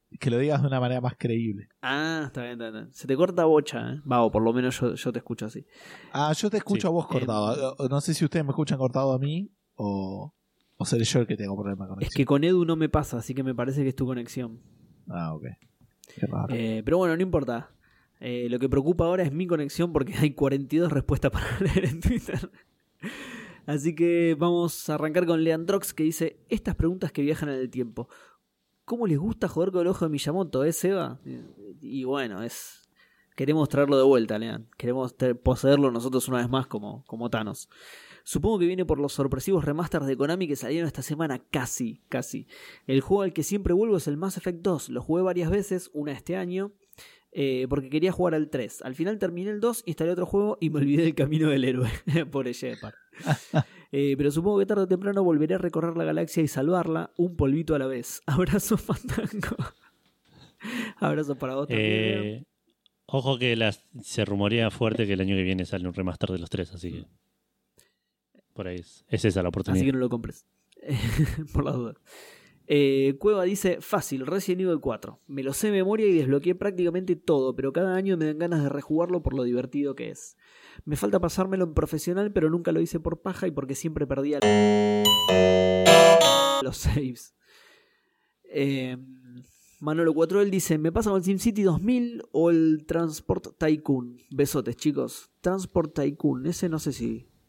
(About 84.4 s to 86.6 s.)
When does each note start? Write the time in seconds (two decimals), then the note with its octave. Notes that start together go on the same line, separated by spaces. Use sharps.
84.42 G#2
85.05 B5
85.29 F#2
85.86 E3 G3 E4 F4
86.21 C#4 D#4